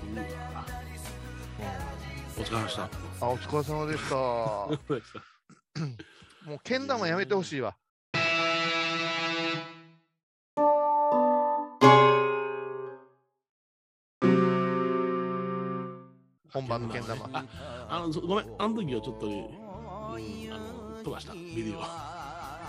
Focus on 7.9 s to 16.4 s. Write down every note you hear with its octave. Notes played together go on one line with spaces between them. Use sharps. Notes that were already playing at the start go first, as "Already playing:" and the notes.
E3 E5
D4
B3
C3 G#4 C#5
C3 F#3